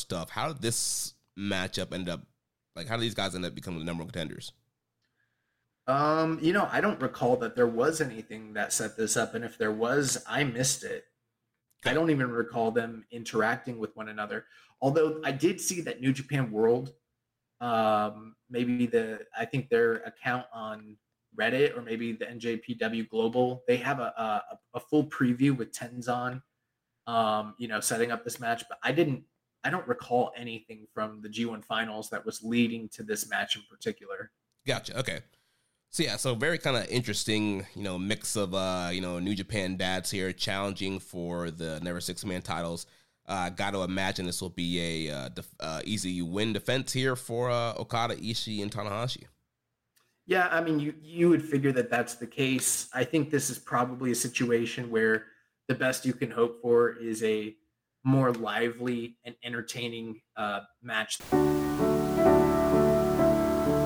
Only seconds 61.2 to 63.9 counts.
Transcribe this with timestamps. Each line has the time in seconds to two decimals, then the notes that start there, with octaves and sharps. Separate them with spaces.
61.32 D2 D4 F#4
61.79 D3 F#3 A3
62.17 E4
62.25 D2 D4 F#4
62.72 D3 F#3 A3
63.19 D2 E4
63.65 D3 F#3 A3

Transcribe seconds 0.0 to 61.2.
stuff. How did this matchup end up? Like, how do these guys end up becoming the number one contenders? Um, you know, I don't recall that there was anything that set this up, and if there was, I missed it. Okay. I don't even recall them interacting with one another. Although I did see that New Japan World, um, maybe the I think their account on Reddit or maybe the NJPW Global, they have a, a, a full preview with Tenzan, um, you know, setting up this match. But I didn't, I don't recall anything from the G1 finals that was leading to this match in particular. Gotcha. Okay. So yeah, so very kind of interesting, you know, mix of uh, you know, New Japan dads here challenging for the Never Six Man titles. Uh, Got to imagine this will be a uh, def- uh, easy win defense here for uh, Okada, Ishii, and Tanahashi. Yeah, I mean, you you would figure that that's the case. I think this is probably a situation where the best you can hope for is a more lively and entertaining uh, match